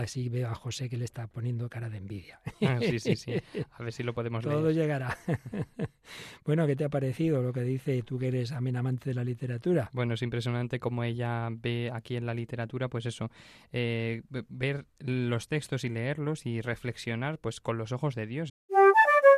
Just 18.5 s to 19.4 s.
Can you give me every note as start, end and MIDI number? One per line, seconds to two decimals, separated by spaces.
18.72 18.89 67
18.94 19.05 81
19.06 19.17 74
19.22 19.32 73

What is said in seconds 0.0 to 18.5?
Así veo a José que le está poniendo cara de envidia. Ah, sí, sí, sí. A ver si lo podemos leer. Todo llegará. bueno, ¿qué te ha parecido lo que dice tú que eres amenamante de la literatura? Bueno, es impresionante cómo ella ve aquí en la literatura, pues eso, eh, ver los textos y leerlos y reflexionar pues con los ojos de Dios.